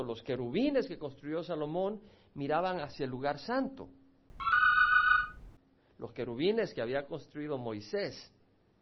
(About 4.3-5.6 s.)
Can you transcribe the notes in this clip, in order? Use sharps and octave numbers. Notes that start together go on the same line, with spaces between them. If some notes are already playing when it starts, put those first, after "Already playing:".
C#6 E6
D#6 F#6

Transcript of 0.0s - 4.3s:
Los querubines que construyó Salomón miraban hacia el lugar santo.